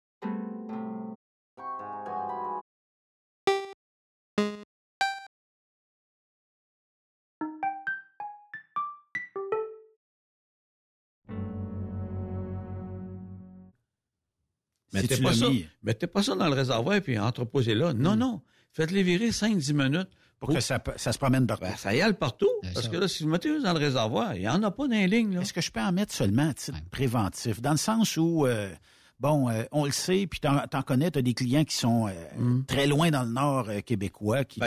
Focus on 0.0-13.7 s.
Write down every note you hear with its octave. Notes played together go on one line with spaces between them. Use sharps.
G3 A3 B3 C4 F#4 G#4
A2 C3
C3 G5 C#6
G#2
D#4
G2 F3 F#4 G#5
B5
G#3
G4
G#3
G5
D#4
G5
G6
G#5
A6
D6
B6
G4
A4
F#1 G2 F#3 A3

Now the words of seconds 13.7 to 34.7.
Mettez pas ça. Mettez pas ça dans le réservoir puis entreposez là. Non, non. Faites-les virer 5-10 minutes. Pour que ça, ça se promène partout. Ben, ça y aille partout. Parce que là, si vous mettez dans le réservoir, il y en a pas dans les lignes. Est-ce que je peux en mettre seulement à titre préventif? Dans le sens où, euh, bon, euh, on le sait, puis t'en, t'en connais, t'as des clients qui sont euh, très loin dans le nord euh, québécois, qui Mm.